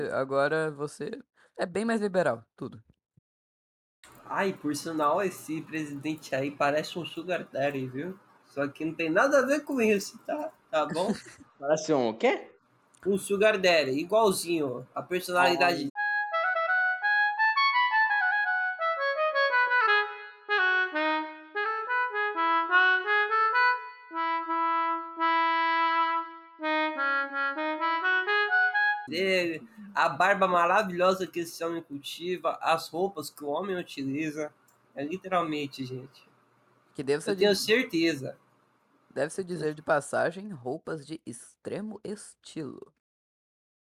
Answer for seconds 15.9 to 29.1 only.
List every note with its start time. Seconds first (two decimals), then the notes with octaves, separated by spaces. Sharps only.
15.97 G#5
16.33 E5
16.44 F#5
16.55 E5
16.68 F#5
17.03 G#5
17.39 A5
17.57 C#6
17.74 B5
17.92 A5
18.10 G#5
18.21 F#5
18.31 G#5
18.46 F#5
18.81 E5
18.99 C#5
19.17 D#5
19.34 C#5
19.51 B4
19.69 B4
19.82 A4
19.87 G#4
20.50 G#4
20.58 F#4
20.94 D#4
21.56 G#4
21.65 A4
21.88 B4
22.12 G#4
22.36 E4
22.71 F#4
23.06 G#4
23.30 A4
23.54 B4
24.13 E4
24.48 E4
25.19 E4
26.61 D#4
26.97 C#4
27.33 C#4
27.56 D#4
27.80 E4
28.03 F#4
28.27 G#4
28.51 F#5
28.74 G#5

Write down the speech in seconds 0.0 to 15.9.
agora você é bem mais liberal, tudo. Ai, por sinal, esse presidente aí parece um sugar daddy, viu? Só que não tem nada a ver com isso, tá? Tá bom? Parece um o quê? um sugar daddy, igualzinho. A personalidade Ai.